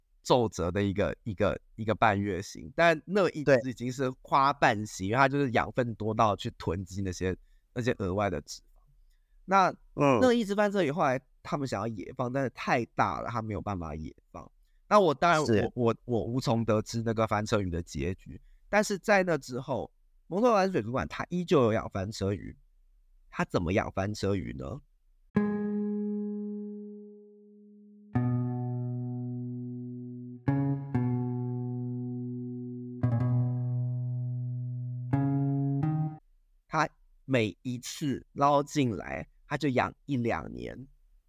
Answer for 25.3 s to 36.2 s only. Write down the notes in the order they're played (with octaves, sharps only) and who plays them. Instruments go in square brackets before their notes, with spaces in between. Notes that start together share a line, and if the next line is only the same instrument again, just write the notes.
[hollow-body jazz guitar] G#3
B2
C#3
B2
B2
A#2
B2
C#3
D#3